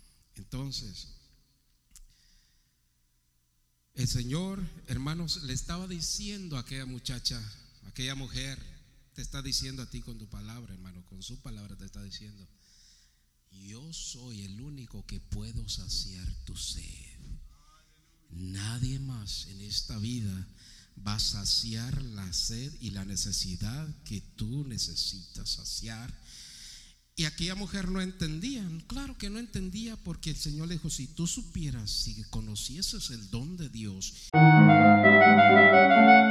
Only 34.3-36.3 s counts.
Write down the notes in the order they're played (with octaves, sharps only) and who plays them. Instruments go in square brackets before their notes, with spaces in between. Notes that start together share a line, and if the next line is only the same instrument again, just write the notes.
[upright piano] D#3 [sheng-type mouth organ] F#5
[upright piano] G#2
[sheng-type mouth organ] F5
[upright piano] G#2
[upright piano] G3 [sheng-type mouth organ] E5
[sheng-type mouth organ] F#5
[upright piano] G#2
[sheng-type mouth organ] F5
[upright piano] G3
[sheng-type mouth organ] E5
[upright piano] C#4 [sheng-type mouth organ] F#5
[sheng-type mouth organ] F5
[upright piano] A3
[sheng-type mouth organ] F#5